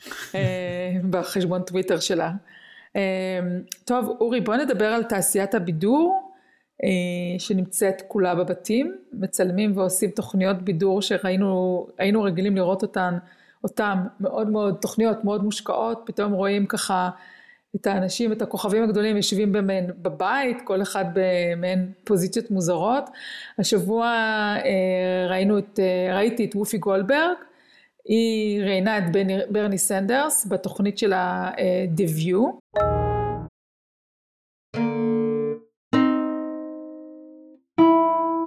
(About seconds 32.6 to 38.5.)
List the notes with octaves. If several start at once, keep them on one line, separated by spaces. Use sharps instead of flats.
A#1 D#2 G#4 D#5 E6
D3 A#3
C4 D#4
E4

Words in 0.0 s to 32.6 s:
אה, בחשבון טוויטר שלה. טוב, אורי, בוא נדבר על תעשיית הבידור שנמצאת כולה בבתים, מצלמים ועושים תוכניות בידור שראינו, רגילים לראות אותן, אותן מאוד מאוד, תוכניות מאוד מושקעות, פתאום רואים ככה את האנשים, את הכוכבים הגדולים יושבים במעין בבית, כל אחד במעין פוזיציות מוזרות. השבוע אה, ראינו את, אה, ראיתי את וופי גולדברג, היא ראיינה את ברני סנדרס בתוכנית שלה אה, The View,